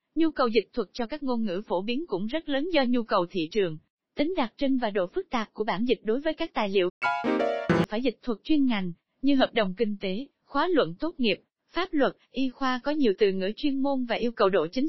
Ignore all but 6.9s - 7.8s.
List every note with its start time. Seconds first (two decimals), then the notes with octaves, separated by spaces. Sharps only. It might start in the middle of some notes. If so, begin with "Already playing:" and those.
7.02 F5 G#5 B5 F6 C#7 E7
7.24 A#3 C4 D#4 G4
7.39 A#4 C#5 D5 E5 F5
7.69 C#2 F#2 A#2 E3 F3 G3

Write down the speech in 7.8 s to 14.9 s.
phải dịch thuật chuyên ngành, như hợp đồng kinh tế, khóa luận tốt nghiệp, pháp luật, y khoa có nhiều từ ngữ chuyên môn và yêu cầu độ chính